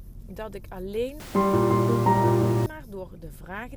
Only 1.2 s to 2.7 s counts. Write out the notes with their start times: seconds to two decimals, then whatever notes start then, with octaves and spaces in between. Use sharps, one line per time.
1.35 G3 C6
1.53 A#2
1.70 A#2 C6
1.89 A#3
2.06 G3 A#5
2.24 A#2
2.41 A#2